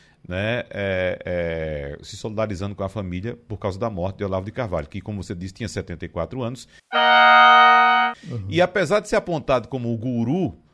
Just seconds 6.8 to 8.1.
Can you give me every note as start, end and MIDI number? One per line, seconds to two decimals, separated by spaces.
6.93 8.08 58
6.93 8.08 75
6.93 8.08 78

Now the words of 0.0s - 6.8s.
né, é, é, se solidarizando com a família por causa da morte de Olavo de Carvalho, que, como você disse, tinha 74 anos.